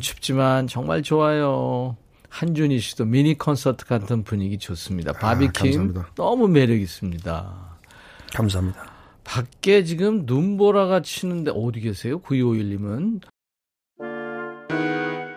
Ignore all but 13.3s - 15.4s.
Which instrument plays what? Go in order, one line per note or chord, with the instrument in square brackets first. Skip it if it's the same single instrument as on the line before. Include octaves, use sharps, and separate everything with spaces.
[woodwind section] D3 A#3 F4
[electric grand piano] D#3 E4 [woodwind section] B3 G#4 F#5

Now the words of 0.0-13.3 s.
춥지만 정말 좋아요. 한준희 씨도 미니 콘서트 같은 분위기 좋습니다. 바비킴 감사합니다. 너무 매력 있습니다. 감사합니다. 밖에 지금 눈보라가 치는데 어디 계세요? 9251님은